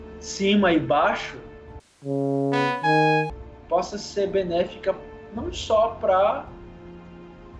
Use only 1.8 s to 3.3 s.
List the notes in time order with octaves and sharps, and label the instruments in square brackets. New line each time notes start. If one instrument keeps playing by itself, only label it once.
[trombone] C#3
[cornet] B3
[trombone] D#3 [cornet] G#5